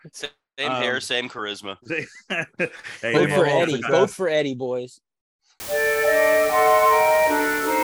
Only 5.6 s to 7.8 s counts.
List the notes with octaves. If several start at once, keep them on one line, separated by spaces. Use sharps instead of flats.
A4 D5 G5
D4 A4 D#5 G5
A4 D#5 F#5 C6
A#4 D#5 G5 A#5
D4 F#4 A4
D#4 F#4 C5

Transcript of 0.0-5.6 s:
Same hair, Um, same charisma. They- hey, Vote for Eddie. the Vote for Eddie, boys.